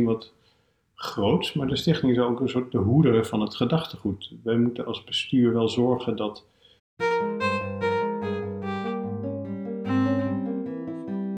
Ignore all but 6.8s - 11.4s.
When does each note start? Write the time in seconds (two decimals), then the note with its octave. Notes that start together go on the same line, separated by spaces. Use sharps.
6.99 F3 A#4
7.20 G#3
7.41 G2 C5
7.61 G2
7.81 F3 A#4
8.01 G#3
8.21 G2 G#4
8.42 G2
8.62 G3 G4
8.83 A#3
9.03 G#2
9.23 C#4
9.45 G3
9.65 A#3
9.85 G#2 C4
10.05 C#4
10.26 G3
10.46 A#3
10.66 E3
10.87 E4
11.08 G3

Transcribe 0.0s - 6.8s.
wat groots, maar de stichting is ook een soort de hoeder van het gedachtegoed. Wij moeten als bestuur wel zorgen dat